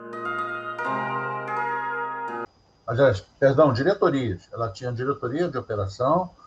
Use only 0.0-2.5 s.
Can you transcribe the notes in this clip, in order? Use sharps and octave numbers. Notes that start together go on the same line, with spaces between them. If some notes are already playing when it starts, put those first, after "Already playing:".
Already playing: A#2 G#3
D#5
F5
D#5
A#4
C3 G#3 C5
G#4
A#4
A#2 G#4